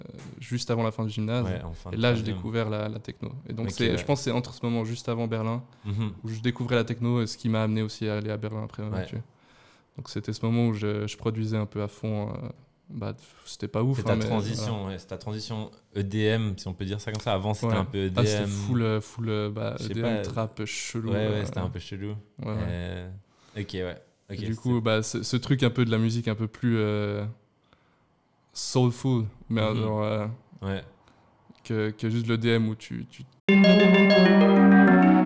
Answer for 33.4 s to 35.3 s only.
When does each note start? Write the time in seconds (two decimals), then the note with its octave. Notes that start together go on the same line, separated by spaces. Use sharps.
33.48 G3 G4
33.63 F#3 D#5
33.74 G#3
33.80 F#3 G4
33.94 G3 G4
34.05 G3
34.10 D#5
34.15 F#3
34.25 G3 F4
34.41 A#4
34.56 C#4
34.72 C#4
34.87 F#3 B3
35.03 D#4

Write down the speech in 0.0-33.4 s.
juste avant la fin du gymnase. Ouais, en fin et là, j'ai découvert la, la techno. Et donc, ouais. je pense que c'est entre ce moment juste avant Berlin Mhm. où je découvrais la techno, et ce qui m'a amené aussi à aller à Berlin après ma Ouais. matu. Donc, c'était ce moment où je, je produisais un peu à fond. euh, bah, c'était pas ouf. C'est hein, ta mais transition, ouais, c'est ta transition EDM, si on peut dire ça comme ça. Avant, c'était Ouais. un peu EDM. Ah, c'était full, euh, full euh, bah, EDM, pas, trap, chelou. Ouais, ouais, euh, c'était un peu chelou. ouais. Euh, Ok, ouais. Du coup, bah, ce, ce truc un peu de la musique un peu plus euh, soulful, mais Mhm. genre, euh, ouais. que, que juste le DM où tu, tu